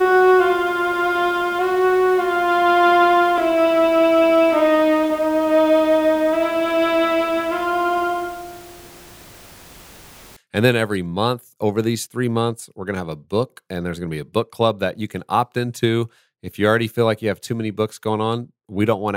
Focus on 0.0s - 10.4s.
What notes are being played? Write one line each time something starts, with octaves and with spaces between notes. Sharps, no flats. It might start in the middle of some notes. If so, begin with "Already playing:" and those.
Already playing: F#4
F4
F#4
F4
E4
D#4
D#4
E4
F4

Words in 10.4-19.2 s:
And then every month over these three months, we're going to have a book, and there's going to be a book club that you can opt into. If you already feel like you have too many books going on, we don't want